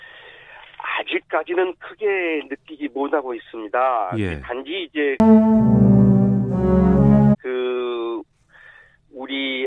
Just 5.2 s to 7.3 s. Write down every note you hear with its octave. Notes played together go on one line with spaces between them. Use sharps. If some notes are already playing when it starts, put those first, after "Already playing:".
Already playing: A3
C#2 B2 G3
C#2 C#3 F#3
G#3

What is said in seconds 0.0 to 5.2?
아직까지는 크게 느끼지 못하고 있습니다. 예. 단지 이제